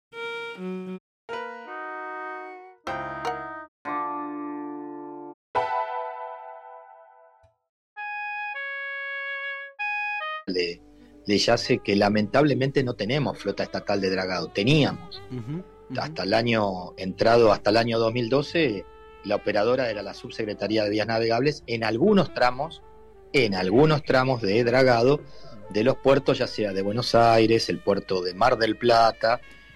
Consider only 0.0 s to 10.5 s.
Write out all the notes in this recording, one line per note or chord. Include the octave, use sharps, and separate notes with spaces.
A#4
F#3
A#3 A#4 B4
D#4 F#4
C#2 D#4 E4 C5 G5
A#4 F#5
D3 F4 D6
B4 E5 F#5 G5 A5 B5
G#5
C#5
G#5
D#5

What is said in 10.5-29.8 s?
le, le yace que lamentablemente no tenemos flota estatal de dragado. Teníamos. Hasta el año entrado, hasta el año 2012, la operadora era la Subsecretaría de Vías Navegables en algunos tramos, en algunos tramos de dragado de los puertos, ya sea de Buenos Aires, el puerto de Mar del Plata,